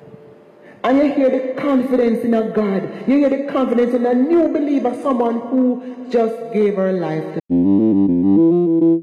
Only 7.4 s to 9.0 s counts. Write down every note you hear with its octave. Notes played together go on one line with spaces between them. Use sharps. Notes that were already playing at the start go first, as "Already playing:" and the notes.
F2
G2
A2
G2
F2
G2
E3
F3
E3
E3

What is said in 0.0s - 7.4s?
And you hear the confidence in a God. You hear the confidence in a new believer, someone who just gave her life to